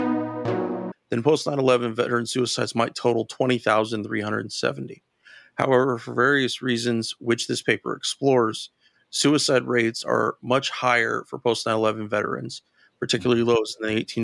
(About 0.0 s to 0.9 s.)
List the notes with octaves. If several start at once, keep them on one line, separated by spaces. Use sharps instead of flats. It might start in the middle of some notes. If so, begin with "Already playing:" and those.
Already playing: A#2 B3 D#4
A#2 F#3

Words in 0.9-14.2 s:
then post 9-11 veteran suicides might total 20370 however for various reasons which this paper explores suicide rates are much higher for post 9 11 veterans, particularly those in the 18